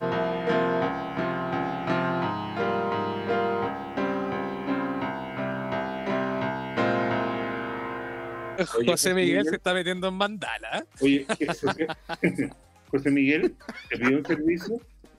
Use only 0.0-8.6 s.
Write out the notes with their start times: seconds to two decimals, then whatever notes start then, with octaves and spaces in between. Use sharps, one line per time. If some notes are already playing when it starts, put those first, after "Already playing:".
Already playing: C2 C3 F3 A#3
0.12 C2
0.47 C3 F3 A#3
0.82 C#2
1.17 C3 F3
1.52 C#2
1.87 C3 F3
2.22 G#2
2.56 G3 A#3 F4
2.92 G#2
3.27 G3 A#3 F4
3.62 C#2
3.97 C#3 G3 C4
4.32 C#2
4.67 C#3 G3 C4
5.01 C2
5.37 C3 G3
5.72 C2
6.06 C3 G3
6.41 C2
6.77 A#2 G#3 C4 F4
7.11 C2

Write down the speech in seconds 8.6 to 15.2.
José Miguel se está metiendo en mandala. Oye, José, Miguel, ¿te pido un servicio?